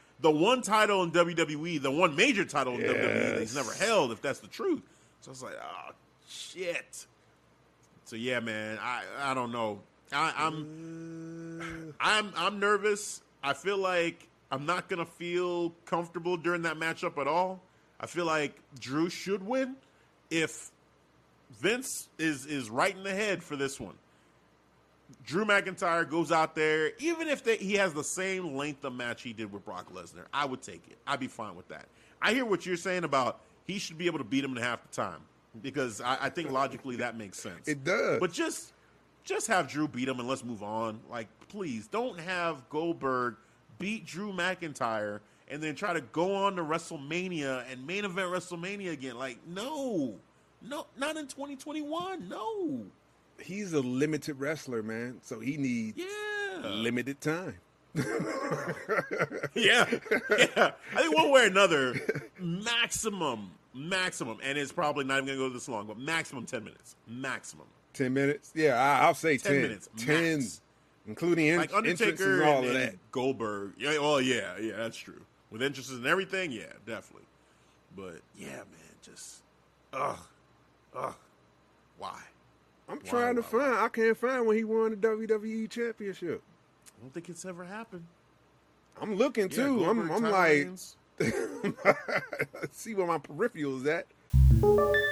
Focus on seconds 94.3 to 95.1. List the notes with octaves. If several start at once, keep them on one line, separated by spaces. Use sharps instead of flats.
C2
A2
G#4
D5
A6